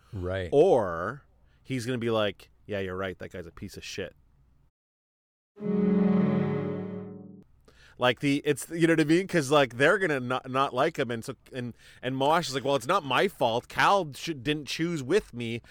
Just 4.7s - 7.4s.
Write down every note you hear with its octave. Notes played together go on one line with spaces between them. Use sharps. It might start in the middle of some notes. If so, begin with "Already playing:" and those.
G#2 D3 F#3 G#3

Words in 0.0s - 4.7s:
right Or he's gonna be like, yeah, you're right. That guy's a piece of shit.